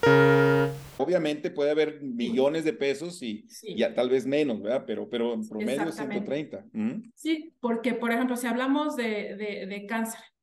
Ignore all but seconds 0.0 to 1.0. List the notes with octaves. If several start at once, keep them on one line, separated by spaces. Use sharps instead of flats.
C#3 A#4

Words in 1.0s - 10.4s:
obviamente puede haber millones de pesos y, ya tal vez menos, ¿verdad? Pero, pero en promedio es 130. Sí, porque por ejemplo, si hablamos de, de, de, cáncer,